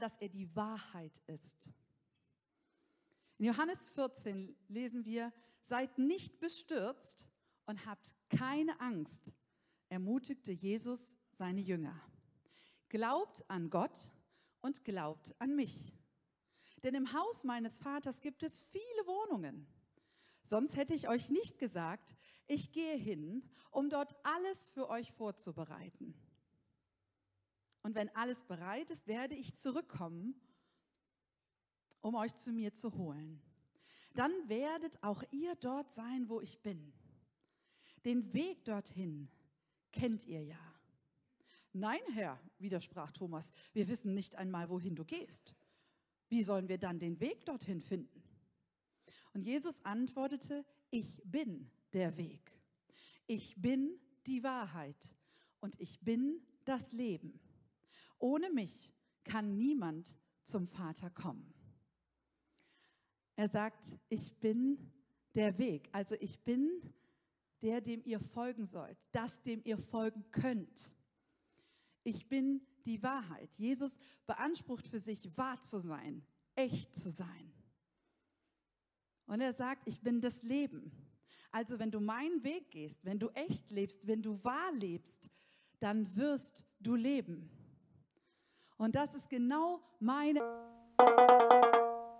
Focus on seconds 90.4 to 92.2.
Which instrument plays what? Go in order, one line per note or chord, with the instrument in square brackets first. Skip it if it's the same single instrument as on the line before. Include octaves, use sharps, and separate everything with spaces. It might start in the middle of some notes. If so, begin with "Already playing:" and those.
Already playing: [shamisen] A#3
B3
A#3
B3
B3
A#3
B3
A#3
A#3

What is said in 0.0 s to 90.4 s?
dass er die Wahrheit ist. In Johannes 14 lesen wir, seid nicht bestürzt und habt keine Angst, ermutigte Jesus seine Jünger. Glaubt an Gott und glaubt an mich. Denn im Haus meines Vaters gibt es viele Wohnungen. Sonst hätte ich euch nicht gesagt, ich gehe hin, um dort alles für euch vorzubereiten. Und wenn alles bereit ist, werde ich zurückkommen, um euch zu mir zu holen. Dann werdet auch ihr dort sein, wo ich bin. Den Weg dorthin kennt ihr ja. Nein, Herr, widersprach Thomas, wir wissen nicht einmal, wohin du gehst. Wie sollen wir dann den Weg dorthin finden? Und Jesus antwortete, ich bin der Weg. Ich bin die Wahrheit und ich bin das Leben. Ohne mich kann niemand zum Vater kommen. Er sagt, ich bin der Weg, also ich bin der, dem ihr folgen sollt, das, dem ihr folgen könnt. Ich bin die Wahrheit. Jesus beansprucht für sich, wahr zu sein, echt zu sein. Und er sagt, ich bin das Leben. Also wenn du meinen Weg gehst, wenn du echt lebst, wenn du wahr lebst, dann wirst du leben. Und das ist genau meine